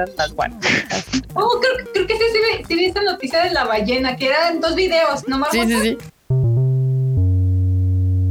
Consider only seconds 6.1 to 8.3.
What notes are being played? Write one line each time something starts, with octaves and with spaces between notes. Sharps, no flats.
C3
A#2
C3
F#2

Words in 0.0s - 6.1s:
las, guaninias. Oh, creo, creo que sí, sí, sí vi esta noticia de la ballena, que eran dos videos, ¿no me Sí, sí, sí.